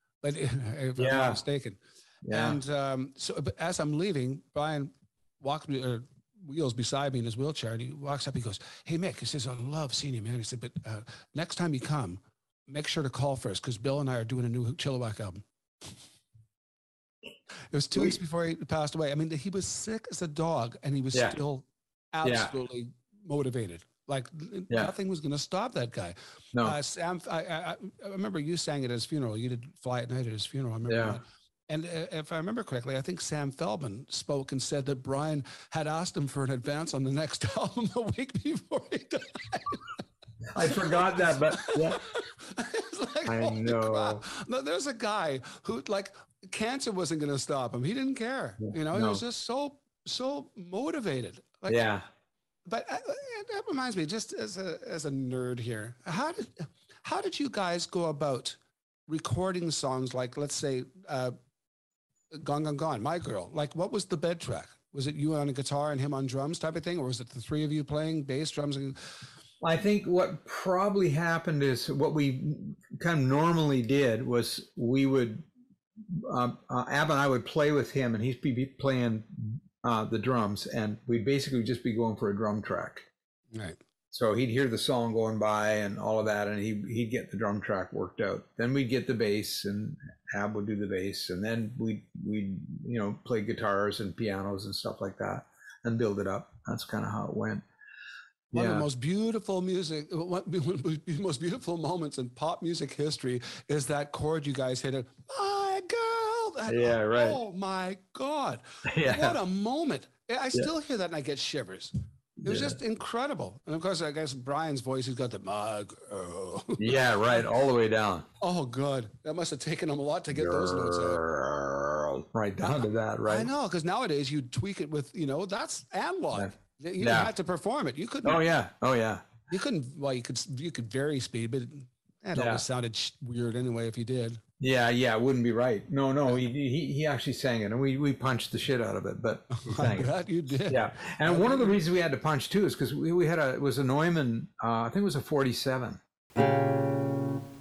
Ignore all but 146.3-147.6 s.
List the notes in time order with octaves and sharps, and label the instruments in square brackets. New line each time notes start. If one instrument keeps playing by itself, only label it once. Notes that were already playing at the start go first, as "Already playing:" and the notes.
[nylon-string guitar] A#2 C#3 G4 G#4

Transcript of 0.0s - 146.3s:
but if yeah. I'm not mistaken. Yeah. And um, so, but as I'm leaving, Brian walks me or wheels beside me in his wheelchair, and he walks up. He goes, "Hey Mick," he says, "I love seeing you, man." He said, "But uh, next time you come, make sure to call first because Bill and I are doing a new Chilliwack album." It was two weeks before he passed away. I mean, he was sick as a dog, and he was yeah. still absolutely yeah. motivated. Like yeah. nothing was going to stop that guy. No, uh, Sam. I, I, I, remember you sang at his funeral. You did "Fly at Night" at his funeral. I remember yeah. that. And uh, if I remember correctly, I think Sam Feldman spoke and said that Brian had asked him for an advance on the next album a week before he died. I forgot that, but yeah. like, I know. No, there's a guy who like cancer wasn't going to stop him. He didn't care. You know, no. he was just so so motivated. Like, yeah but uh, that reminds me, just as a as a nerd here, how did how did you guys go about recording songs like, let's say, uh, "Gone Gone Gone," "My Girl"? Like, what was the bed track? Was it you on a guitar and him on drums, type of thing, or was it the three of you playing bass, drums, and I think what probably happened is what we kind of normally did was we would, um, uh, Ab and I would play with him, and he'd be playing uh, the drums, and we'd basically just be going for a drum track. Right. So he'd hear the song going by and all of that, and he he'd get the drum track worked out. Then we'd get the bass, and Ab would do the bass, and then we we'd you know play guitars and pianos and stuff like that, and build it up. That's kind of how it went. One yeah. of the most beautiful music, one of the most beautiful moments in pop music history is that chord you guys hit it. My girl. That, yeah, right. Oh my God. Yeah. What a moment. I still yeah. hear that and I get shivers. It was yeah. just incredible. And of course, I guess Brian's voice, he's got the mug. girl. yeah, right. All the way down. Oh, good. That must have taken him a lot to get girl. those notes out. Right down to that, right? I know, because nowadays you tweak it with, you know, that's analog. You yeah. had to perform it. You couldn't. Oh yeah. Oh yeah. You couldn't. Well, you could. You could vary speed, but that yeah. always sounded weird anyway. If you did. Yeah, yeah, it wouldn't be right. No, no, he, he, he actually sang it, and we, we punched the shit out of it. But I bet you did. Yeah, and I one of the reasons we had to punch too is because we, we had a it was a Neumann, uh, I think it was a forty seven.